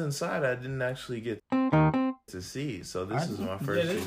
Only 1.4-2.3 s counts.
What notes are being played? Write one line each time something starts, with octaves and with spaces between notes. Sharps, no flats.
C4
D#2 D#3 D#4
C4